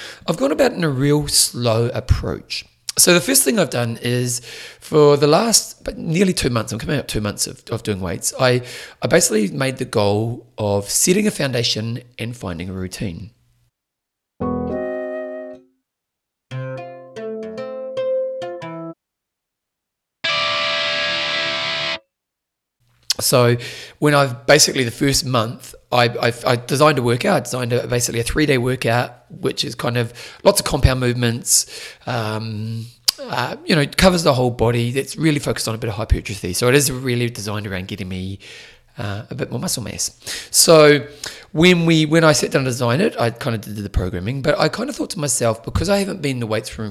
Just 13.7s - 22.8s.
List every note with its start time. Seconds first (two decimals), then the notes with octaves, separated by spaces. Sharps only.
14.40 E1 B3 C#6
14.70 C4 F#4 D#5
16.51 C3
16.77 F4
17.16 A3
17.43 F#2
17.58 C4
17.97 C5
18.42 F4
18.62 E3
20.25 E4 D5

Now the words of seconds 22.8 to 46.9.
So when I've basically the first month, I, I, I designed a workout, designed a, basically a three day workout, which is kind of lots of compound movements, um, uh, you know, covers the whole body. It's really focused on a bit of hypertrophy. So it is really designed around getting me uh, a bit more muscle mass. So when we when I sat down to design it, I kind of did the programming, but I kind of thought to myself because I haven't been in the weights room